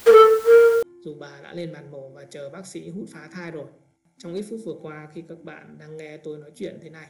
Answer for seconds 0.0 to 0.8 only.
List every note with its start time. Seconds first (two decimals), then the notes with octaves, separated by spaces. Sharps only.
0.07 A#4
0.13 A4
0.46 A#4